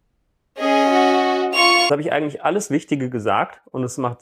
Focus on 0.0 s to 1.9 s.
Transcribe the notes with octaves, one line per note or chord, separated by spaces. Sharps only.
C#4 G#4 D#5
F#4
F4 C#6 C#7 F7